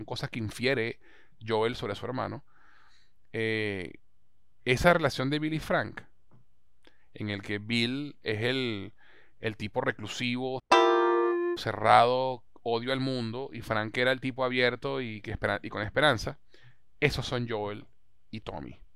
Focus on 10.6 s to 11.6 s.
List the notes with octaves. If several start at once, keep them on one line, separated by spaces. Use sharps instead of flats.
E4 F4 G4 A#4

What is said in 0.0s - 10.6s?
cosas que infiere Joel sobre su hermano. Eh, esa relación de Bill y Frank, en el que Bill es el, el tipo reclusivo,